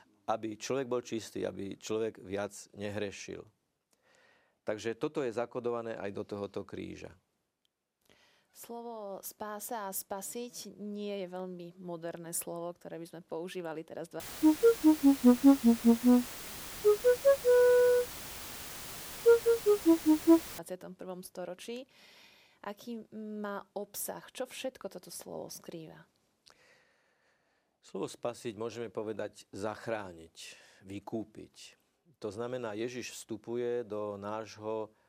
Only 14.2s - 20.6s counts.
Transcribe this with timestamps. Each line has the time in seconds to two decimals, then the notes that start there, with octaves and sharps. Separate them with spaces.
14.43 D#4
14.63 A#4
14.84 D#4
15.03 C#4
15.24 B3
15.44 C#4
15.63 A#3
15.84 A#3
16.04 B3
16.85 G#4
17.04 B4
17.25 C#5
17.45 B4
19.26 A#4
19.46 A#4
19.66 G#4
19.86 E4
20.06 D#4
20.27 E4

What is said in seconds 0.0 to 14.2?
aby človek bol čistý, aby človek viac nehrešil. Takže toto je zakodované aj do tohoto kríža. Slovo spása a spasiť nie je veľmi moderné slovo, ktoré by sme používali teraz v